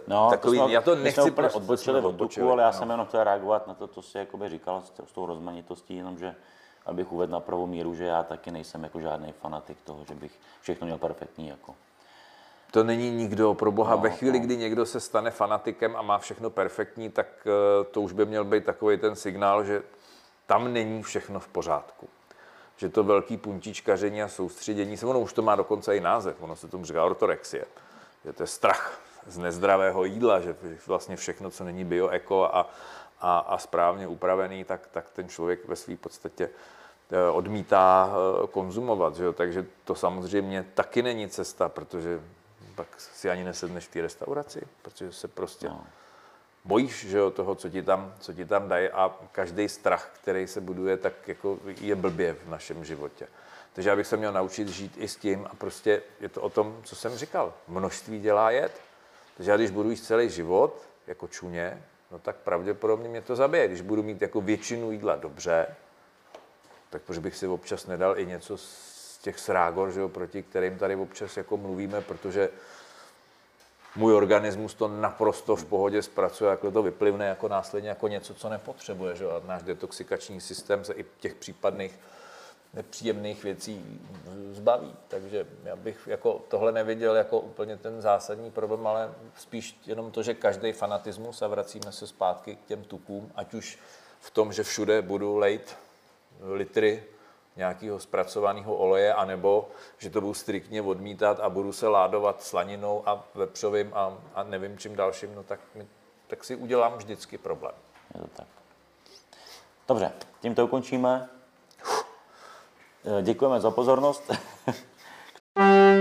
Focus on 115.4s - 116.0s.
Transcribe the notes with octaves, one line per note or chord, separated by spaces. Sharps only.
G3 G4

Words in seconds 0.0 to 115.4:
no, takový, to jsme, já to nechci jsme prostě odbočili od tuku, ale já no. jsem jenom chtěl reagovat na to, co jsi jakoby říkal s, s tou rozmanitostí, jenomže abych uvedl na pravou míru, že já taky nejsem jako žádný fanatik toho, že bych všechno měl perfektní. Jako. To není nikdo, pro boha. No, Ve chvíli, no. kdy někdo se stane fanatikem a má všechno perfektní, tak eh, to už by měl být takový ten signál, že tam není všechno v pořádku. Že to velký puntičkaření a soustředění se, ono už to má dokonce i název, ono se tomu říká ortorexie. Že to je strach z nezdravého jídla, že vlastně všechno, co není bio, eko a, a, a správně upravený, tak, tak ten člověk ve své podstatě eh, odmítá eh, konzumovat. Že jo? Takže to samozřejmě taky není cesta, protože pak si ani nesedneš v té restauraci, protože se prostě no. bojíš že jo, toho, co ti, tam, co ti tam dají a každý strach, který se buduje, tak jako je blbě v našem životě. Takže já bych se měl naučit žít i s tím a prostě je to o tom, co jsem říkal. Množství dělá jet. Takže já když budu jíst celý život jako čuně, no tak pravděpodobně mě to zabije. Když budu mít jako většinu jídla dobře, tak proč bych si občas nedal i něco těch srágor, že jo, proti kterým tady občas jako mluvíme, protože můj organismus to naprosto v pohodě zpracuje, jako to vyplivne jako následně jako něco, co nepotřebuje. Že? A náš detoxikační systém se i těch případných nepříjemných věcí zbaví. Takže já bych jako tohle neviděl jako úplně ten zásadní problém, ale spíš jenom to, že každý fanatismus a vracíme se zpátky k těm tukům, ať už v tom, že všude budu lejt litry nějakého zpracovaného oleje, anebo že to budu striktně odmítat a budu se ládovat slaninou a vepřovým a, a nevím čím dalším, no tak, mi, tak si udělám vždycky problém. Je to tak. Dobře, tím to ukončíme. Děkujeme za pozornost k